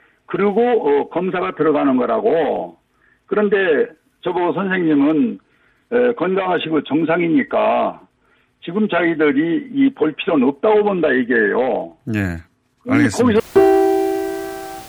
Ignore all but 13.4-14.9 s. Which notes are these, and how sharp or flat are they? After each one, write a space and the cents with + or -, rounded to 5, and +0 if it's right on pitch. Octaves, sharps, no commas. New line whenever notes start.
E4 -5 G4 -20